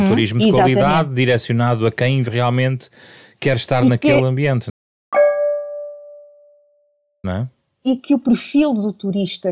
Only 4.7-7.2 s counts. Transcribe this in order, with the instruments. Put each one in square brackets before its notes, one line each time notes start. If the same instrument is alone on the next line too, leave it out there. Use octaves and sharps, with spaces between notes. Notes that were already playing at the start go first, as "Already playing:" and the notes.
[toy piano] D5 G5 D6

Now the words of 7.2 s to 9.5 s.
não é? E que o perfil do turista